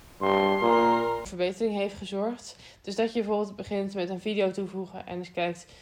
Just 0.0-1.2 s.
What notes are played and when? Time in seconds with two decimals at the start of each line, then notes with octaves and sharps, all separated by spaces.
0.21 G2 C6
0.61 A#2 A#4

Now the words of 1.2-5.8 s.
verbetering heeft gezorgd. Dus dat je bijvoorbeeld begint met een video toevoegen en eens kijkt